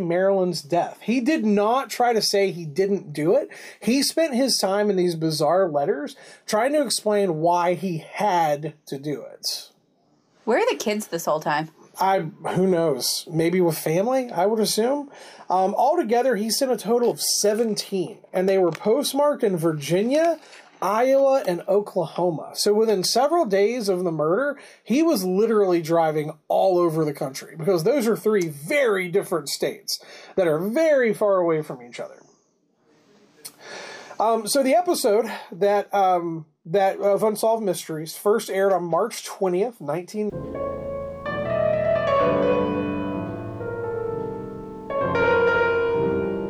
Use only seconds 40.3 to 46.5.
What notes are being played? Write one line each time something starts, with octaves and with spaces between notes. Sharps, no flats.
E2 C#3 F3 A3 C5
C#5
E2 B2 F#3 A3 D5
E5
D#5
E5
E5
D5
C#5
G2 D3 F#3 A3 B4
B4
A2 F3 A3
A#4
A4
C3 D#3 G3
C#5
F#2 C#3 F3 C5
A#4
B4
A#4
F2 C#3 E3 G3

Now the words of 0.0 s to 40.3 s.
Marilynn's death. He did not try to say he didn't do it. He spent his time in these bizarre letters trying to explain why he had to do it. Where are the kids this whole time? I who knows? Maybe with family, I would assume. Um, altogether, he sent a total of seventeen, and they were postmarked in Virginia, Iowa, and Oklahoma. So within several days of the murder, he was literally driving all over the country because those are three very different states that are very far away from each other. Um, so the episode that um, that of Unsolved Mysteries first aired on March twentieth, nineteen